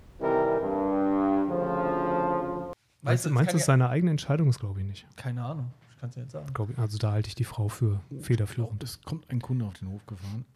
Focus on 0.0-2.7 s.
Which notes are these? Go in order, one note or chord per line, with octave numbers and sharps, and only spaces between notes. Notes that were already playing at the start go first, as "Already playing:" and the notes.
C3 D#3 E3 G3 A#4
G2
D2 C#3 F3